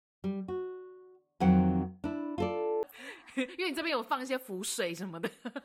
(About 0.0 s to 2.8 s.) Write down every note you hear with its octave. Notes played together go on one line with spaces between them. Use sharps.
G3
F#4
F2 D#3 F#3 C4 F#5 G5
D4 E4
F4 A4 D5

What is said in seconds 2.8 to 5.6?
因为你这边有放一些浮水什么的，